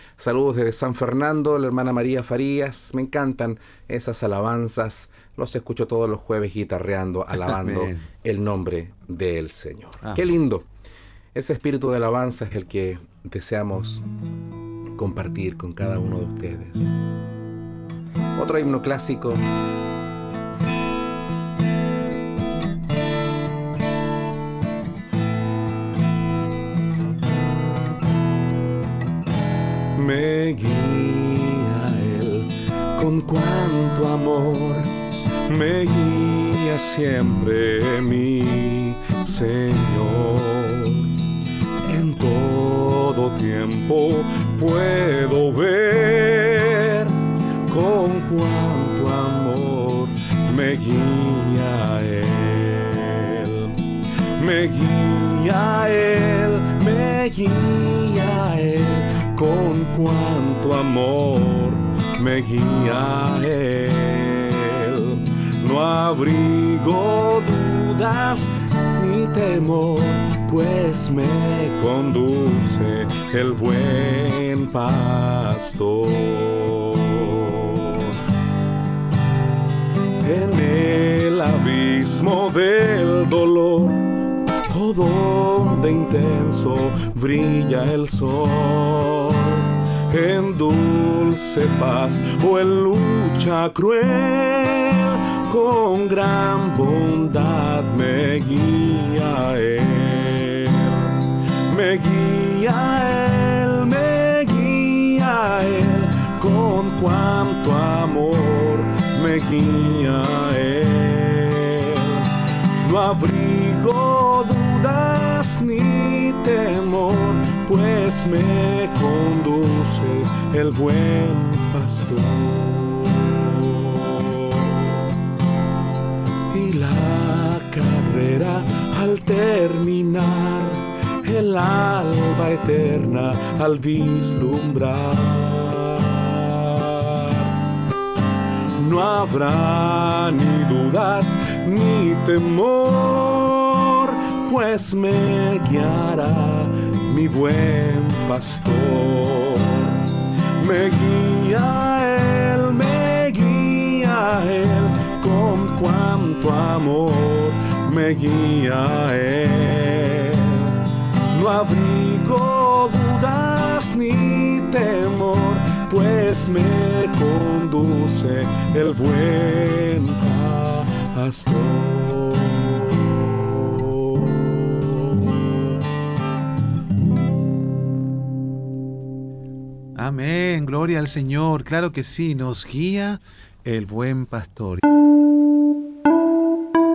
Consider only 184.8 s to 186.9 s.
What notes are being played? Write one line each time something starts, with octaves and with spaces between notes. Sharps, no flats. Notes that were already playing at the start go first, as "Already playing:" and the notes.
D4
D4
E4
E4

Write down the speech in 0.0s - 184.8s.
Saludos desde San Fernando, la hermana María Farías. Me encantan esas alabanzas los escucho todos los jueves guitarreando, alabando el nombre del Señor. Qué lindo. Ese espíritu de alabanza es el que deseamos compartir con cada uno de ustedes. Otro himno clásico. Me guía siempre mi Señor. En todo tiempo puedo ver con cuánto amor me guía Él, me guía Él, me guía Él, con cuánto amor me guía Él. No abrigo dudas ni temor, pues me conduce el buen pastor. En el abismo del dolor, o donde intenso brilla el sol, en dulce paz o en lucha cruel con gran bondad me guía Él, me guía Él, me guía Él, con cuanto amor me guía Él. No abrigo dudas ni temor, pues me conduce el buen pastor. Al terminar, el alba eterna al vislumbrar. No habrá ni dudas ni temor, pues me guiará mi buen pastor. Me guía él, me guía él, con cuanto amor me guía Él. No abrigo dudas ni temor, pues me conduce el buen pastor. Amén, gloria al Señor. Claro que sí, nos guía el buen pastor.